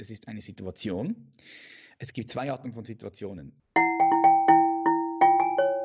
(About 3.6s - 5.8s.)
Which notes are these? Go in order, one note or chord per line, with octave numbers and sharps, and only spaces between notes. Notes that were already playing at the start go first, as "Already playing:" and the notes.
E4 F#5
G5
E4
G5
E4 G5
E4
F4 G5
G#5
C#5